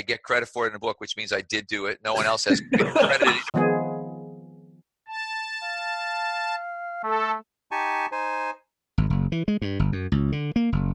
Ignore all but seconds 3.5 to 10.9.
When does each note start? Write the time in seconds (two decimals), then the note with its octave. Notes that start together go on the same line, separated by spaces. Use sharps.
3.54 D#3 F3 G#3 B3 G#4
5.08 A5
5.62 F5
7.03 A3 A4
7.71 D#4 G4 G#5 A5 C#6
8.12 D#4 C5 G#5
8.98 G#1
9.10 F#1
9.32 E3
9.48 G#3
9.62 G2
9.79 G1
9.92 F#2
10.12 C#2
10.32 D3
10.56 A#3
10.72 F#1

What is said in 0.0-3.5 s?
get credit for it in a book, which means I did do it. No one else has credited.